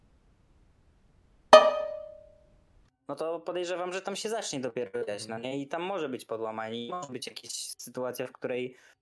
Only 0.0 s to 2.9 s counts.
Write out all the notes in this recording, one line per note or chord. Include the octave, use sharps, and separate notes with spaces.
D5 D#5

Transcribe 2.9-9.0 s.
no to podejrzewam, że tam się zacznie dopiero dziać, no nie? I tam może być podłamanie, może być jakaś sytuacja, w której